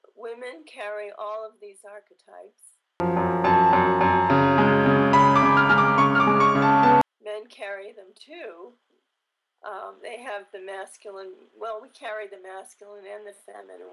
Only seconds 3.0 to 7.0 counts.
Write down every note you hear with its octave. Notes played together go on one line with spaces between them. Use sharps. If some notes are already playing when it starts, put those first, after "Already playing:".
Already playing: F#2 F3
F#2
F#2 A5
F#2
F#2
C#3
G#3
C#3
C#3 B5
D6
C#3
F6
G#3 F6
D6
C#3 C#6
F6
D6
G#3
C#6
C#3
A5
B3 A5